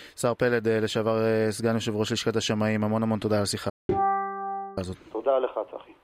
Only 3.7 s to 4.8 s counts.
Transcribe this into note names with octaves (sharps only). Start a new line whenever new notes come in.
G4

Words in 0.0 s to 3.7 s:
שר פלד, אה, לשעבר אה, סגן יושב ראש לשכת השמאים, המון המון תודה על השיחה